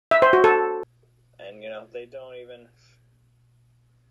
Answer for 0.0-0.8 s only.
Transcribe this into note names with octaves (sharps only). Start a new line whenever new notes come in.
E5
C5
F#4
A4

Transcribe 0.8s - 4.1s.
and you know they don't even